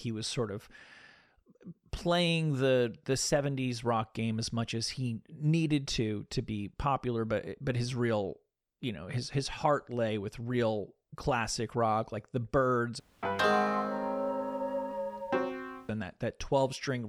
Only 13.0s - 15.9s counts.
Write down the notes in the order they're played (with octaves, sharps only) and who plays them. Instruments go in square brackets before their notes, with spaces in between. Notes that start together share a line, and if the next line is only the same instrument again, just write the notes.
[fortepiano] G2 B4
[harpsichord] D#3 G#3 [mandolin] C4 [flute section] F#5 G#5 C6
[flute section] C#5 A#5
[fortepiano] C4 F#4